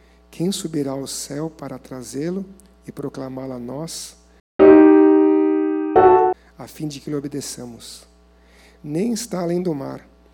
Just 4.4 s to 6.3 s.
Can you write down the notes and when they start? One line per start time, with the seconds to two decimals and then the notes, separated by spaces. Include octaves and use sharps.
4.59 D#4 G4
5.96 F#4 A4